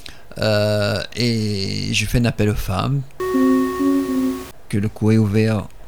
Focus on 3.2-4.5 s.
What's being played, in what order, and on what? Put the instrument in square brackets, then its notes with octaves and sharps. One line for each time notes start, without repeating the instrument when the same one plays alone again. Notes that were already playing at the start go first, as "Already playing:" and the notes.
Already playing: [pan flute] F#4
[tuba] C4
C#4
C4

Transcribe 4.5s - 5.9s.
que le cours est ouvert